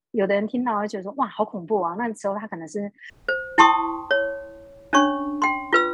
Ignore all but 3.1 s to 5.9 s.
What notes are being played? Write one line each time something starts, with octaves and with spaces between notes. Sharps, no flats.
C5
E4 G5 A5 C6 C#6 D#6
C#5
C#4 D4 C#5 C#6
G5 C6
F4 B4 E6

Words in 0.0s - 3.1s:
有的人听到会觉得说，哇，好恐怖啊！那时候他可能是